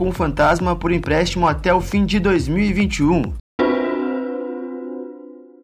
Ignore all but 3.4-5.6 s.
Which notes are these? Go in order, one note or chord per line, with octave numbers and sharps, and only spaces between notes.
C4 D4 F4 F#4 B4 C5